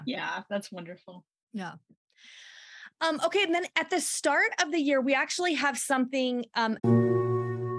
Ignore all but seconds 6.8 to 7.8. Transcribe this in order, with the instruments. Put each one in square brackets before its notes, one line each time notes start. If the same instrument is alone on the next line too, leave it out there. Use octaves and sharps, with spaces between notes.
[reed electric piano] A#2 [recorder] F#4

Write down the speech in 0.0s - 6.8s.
Yeah, that's wonderful. Yeah. Um, okay, and then at the start of the year, we actually have something um,